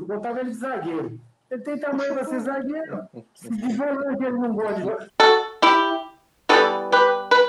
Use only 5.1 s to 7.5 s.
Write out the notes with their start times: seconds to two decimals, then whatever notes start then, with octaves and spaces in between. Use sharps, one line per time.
5.20 F#4 A4
5.62 E4 G4
6.49 E3 G3 B3 F#4 A4
6.92 G4 B4
7.31 B4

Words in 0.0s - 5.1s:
Botava ele de zagueiro. Ele tem tamanho para ser zagueiro. De volante ele não gosta de jogar.